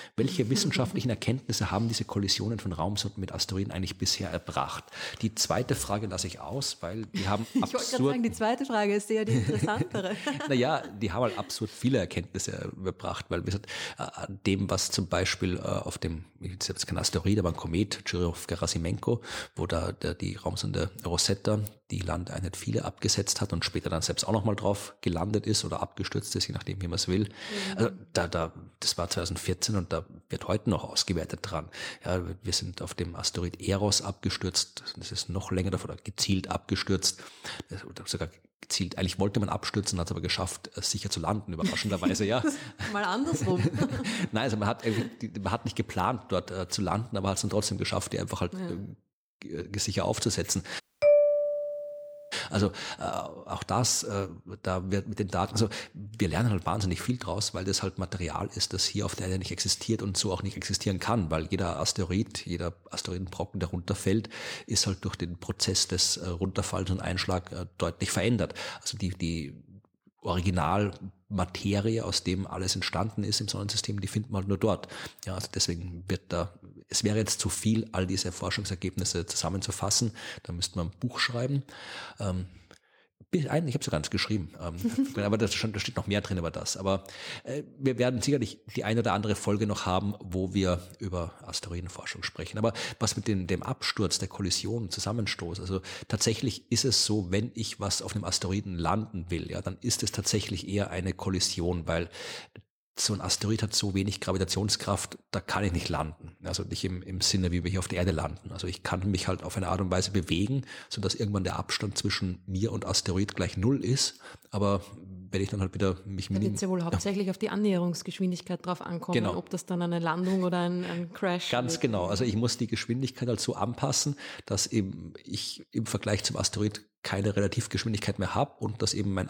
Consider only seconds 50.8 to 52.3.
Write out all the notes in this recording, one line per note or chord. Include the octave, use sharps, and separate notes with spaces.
D5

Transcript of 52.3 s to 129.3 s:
Also äh, auch das, äh, da wird mit den Daten, also wir lernen halt wahnsinnig viel draus, weil das halt Material ist, das hier auf der Erde nicht existiert und so auch nicht existieren kann, weil jeder Asteroid, jeder Asteroidenbrocken, der runterfällt, ist halt durch den Prozess des äh, Runterfalls und Einschlag äh, deutlich verändert. Also die, die Originalmaterie, aus dem alles entstanden ist im Sonnensystem, die findet man halt nur dort. Ja, also deswegen wird da, es wäre jetzt zu viel, all diese Forschungsergebnisse zusammenzufassen. Da müsste man ein Buch schreiben. Ähm, ein, ich habe es ja ganz geschrieben, ähm, aber da steht noch mehr drin über das. Aber äh, wir werden sicherlich die eine oder andere Folge noch haben, wo wir über Asteroidenforschung sprechen. Aber was mit dem, dem Absturz, der Kollision, Zusammenstoß, also tatsächlich ist es so, wenn ich was auf einem Asteroiden landen will, ja, dann ist es tatsächlich eher eine Kollision, weil so ein Asteroid hat so wenig Gravitationskraft, da kann ich nicht landen. Also nicht im, im Sinne, wie wir hier auf der Erde landen. Also ich kann mich halt auf eine Art und Weise bewegen, so dass irgendwann der Abstand zwischen mir und Asteroid gleich null ist. Aber wenn ich dann halt wieder mich Da wird es ja wohl hauptsächlich ja. auf die Annäherungsgeschwindigkeit drauf ankommen, genau. ob das dann eine Landung oder ein, ein Crash Ganz wird. genau. Also ich muss die Geschwindigkeit halt so anpassen, dass eben ich im Vergleich zum Asteroid keine Relativgeschwindigkeit mehr habe und dass eben mein